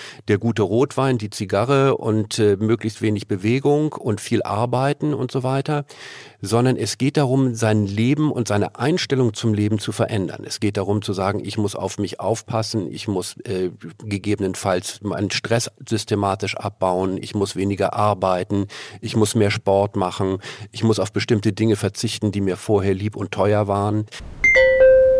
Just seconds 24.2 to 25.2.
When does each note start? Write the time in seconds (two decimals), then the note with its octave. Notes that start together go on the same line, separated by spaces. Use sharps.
24.44 C7
24.55 C5 B6
24.80 C5